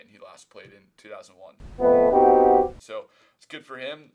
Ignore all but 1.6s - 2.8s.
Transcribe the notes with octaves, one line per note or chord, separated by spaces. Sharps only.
F2 A3 B3 B4
B3 C4 D#4 F#4 G4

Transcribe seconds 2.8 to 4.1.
So it's good for him.